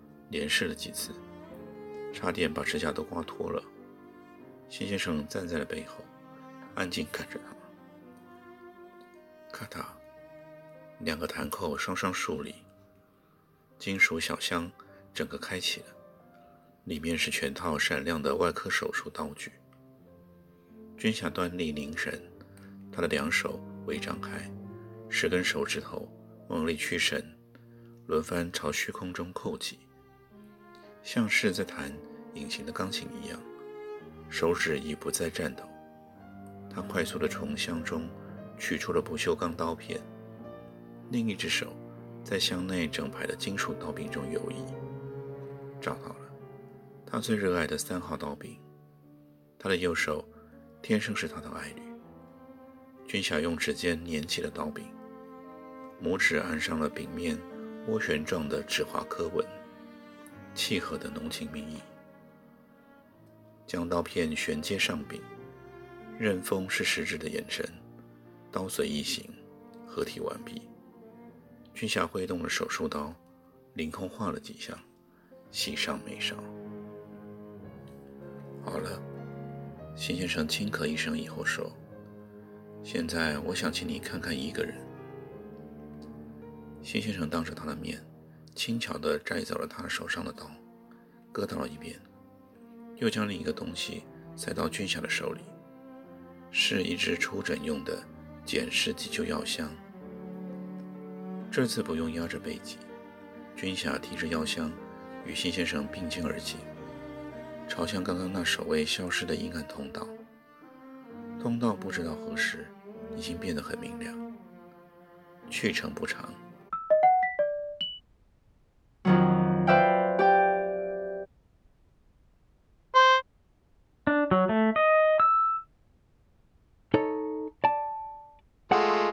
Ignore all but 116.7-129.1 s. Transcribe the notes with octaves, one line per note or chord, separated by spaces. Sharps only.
E6
D#5
F#5
B6
D5
F#7
F2 D#3 F#3
B4 C5 D5 E5 F5 G5
G4 D5 G5
C5
D4
F#3
A3
D#5
E6
D#4 A4 C#5
D5 A5
G#3 A3 F4 F#5